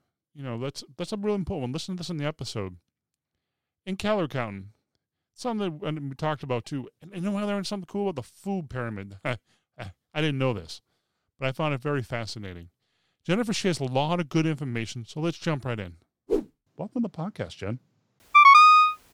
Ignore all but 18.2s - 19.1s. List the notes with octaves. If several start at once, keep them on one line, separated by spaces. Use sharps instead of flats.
D6
C#6
D#6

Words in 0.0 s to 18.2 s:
you know, that's that's a really important one. Listen to this in the episode. In calorie counting, something that we talked about too. And you know why learned something cool about the food pyramid? I, I didn't know this, but I found it very fascinating. Jennifer shares a lot of good information, so let's jump right in. Welcome to the podcast, Jen.